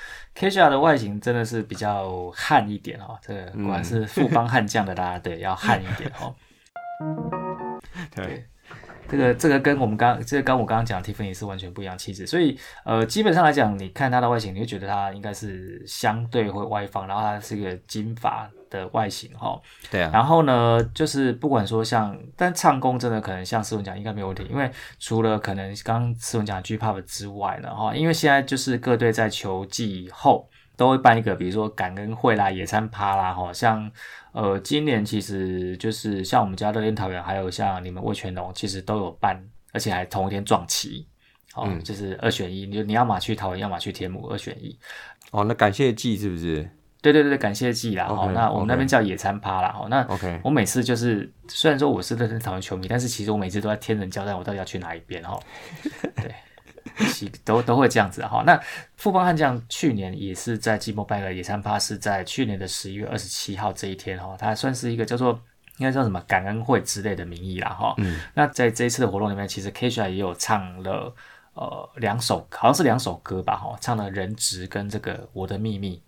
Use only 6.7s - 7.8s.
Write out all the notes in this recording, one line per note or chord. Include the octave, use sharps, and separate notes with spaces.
F5
D#3 D#4
C#2 E3 A#3
F#4 C#5 A#5 D#6
A#3 F#4 A5